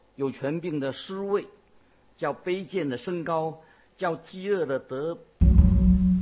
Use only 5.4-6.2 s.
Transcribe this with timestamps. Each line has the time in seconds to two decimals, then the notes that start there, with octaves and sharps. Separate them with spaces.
5.41 F#3
5.58 F#3